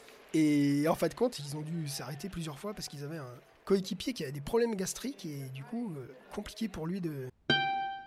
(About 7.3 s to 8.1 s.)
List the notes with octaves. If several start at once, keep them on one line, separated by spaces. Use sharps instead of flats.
G5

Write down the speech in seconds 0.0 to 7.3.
Et en fin de compte, ils ont dû s'arrêter plusieurs fois parce qu'ils avaient un coéquipier qui avait des problèmes gastriques et du coup, euh, compliqué pour lui